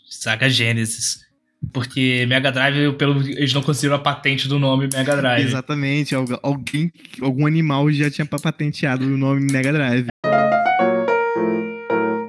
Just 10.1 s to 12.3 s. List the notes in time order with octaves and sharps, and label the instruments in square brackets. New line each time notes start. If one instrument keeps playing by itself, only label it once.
[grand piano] C#3 A3 D#5
F5
D#5
F5
F#5
A#2 F#3 A#3 C#5
A#4
A2 F3 A3
A2 F#3 A3 A#4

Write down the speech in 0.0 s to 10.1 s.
Saga Genesis. Porque Mega Drive, pelo, eles não conseguiram a patente do nome Mega Drive. Exatamente, alguém, algum animal já tinha patenteado o nome Mega Drive.